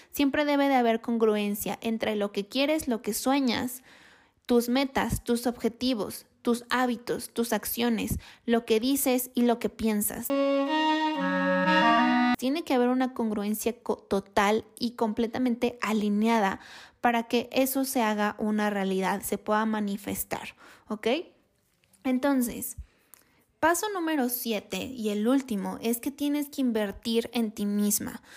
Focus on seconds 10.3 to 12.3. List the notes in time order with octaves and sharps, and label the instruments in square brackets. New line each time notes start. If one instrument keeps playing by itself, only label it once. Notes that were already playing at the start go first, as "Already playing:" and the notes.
Already playing: [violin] C#4
D#4
[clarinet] F#3 [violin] C#4
[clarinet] F#3 [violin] D#4
[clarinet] A#3
B3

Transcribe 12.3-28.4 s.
Tiene que haber una congruencia total y completamente alineada para que eso se haga una realidad, se pueda manifestar, ¿ok? Entonces, Paso número 7 y el último es que tienes que invertir en ti misma.